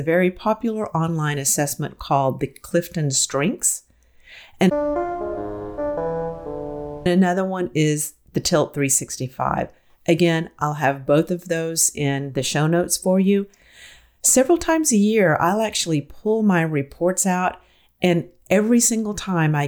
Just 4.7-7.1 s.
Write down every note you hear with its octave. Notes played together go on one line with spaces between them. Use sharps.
D4
F4
G#3
G#2
D4
E3
D3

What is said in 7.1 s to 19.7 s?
another one is the Tilt 365. Again, I'll have both of those in the show notes for you. Several times a year, I'll actually pull my reports out, and every single time I